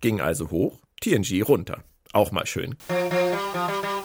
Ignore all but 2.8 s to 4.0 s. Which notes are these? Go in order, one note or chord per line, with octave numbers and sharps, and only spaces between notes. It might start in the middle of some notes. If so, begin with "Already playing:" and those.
F3
F3
G3
F3
G3
G3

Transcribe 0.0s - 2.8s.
ging also hoch, TNG runter. Auch mal schön,